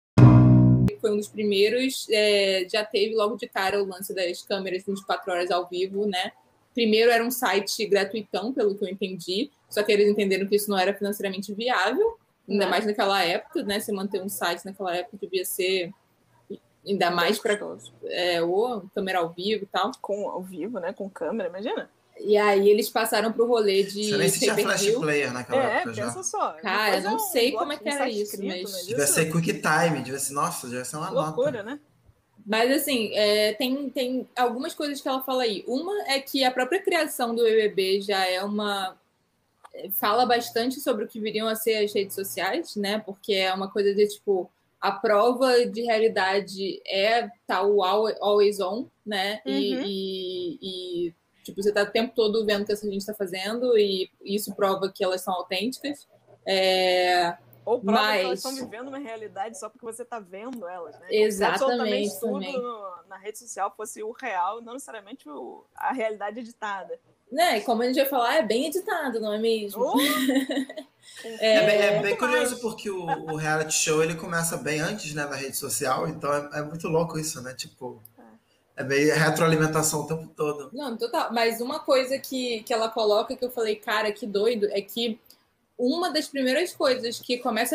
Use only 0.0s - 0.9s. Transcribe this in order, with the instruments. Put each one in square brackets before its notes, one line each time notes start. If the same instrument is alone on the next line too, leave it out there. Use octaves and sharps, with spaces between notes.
[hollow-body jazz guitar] B1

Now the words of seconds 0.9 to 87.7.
que foi um dos primeiros, é, já teve logo de cara o lance das câmeras 24 horas ao vivo, né? Primeiro era um site gratuitão, pelo que eu entendi, só que eles entenderam que isso não era financeiramente viável, ainda mais naquela época, né? Se manter um site naquela época devia ser ainda mais para é, ou câmera ao vivo e tal. Com ao vivo, né? Com câmera, imagina. E aí eles passaram pro rolê de. Você nem se tinha flash player naquela é, época pensa já. só. Cara, não sei como é que era isso, escrito, mas. Devia ser quick time, devia ser, nossa, devia ser uma loucura, nota. né? Mas, assim, é, tem, tem algumas coisas que ela fala aí. Uma é que a própria criação do BBB já é uma. É, fala bastante sobre o que viriam a ser as redes sociais, né? Porque é uma coisa de tipo. A prova de realidade é tal always on, né? Uhum. E, e, e, tipo, você tá o tempo todo vendo o que essa gente está fazendo, e isso prova que elas são autênticas. É, ou prova Mas... que elas estão vivendo uma realidade só porque você está vendo elas, né? Exatamente. tudo no, na rede social fosse o real, não necessariamente o, a realidade editada. Né, como a gente vai falar, é bem editado, não é mesmo? Oh. é, é, bem, é, bem, curioso porque o, o, reality show ele começa bem antes né, da rede social, então é, é muito louco isso, né? Tipo, é meio retroalimentação o tempo todo. Não, total. Mas uma coisa que, que ela coloca que eu falei, cara, que doido, é que uma das primeiras coisas que começa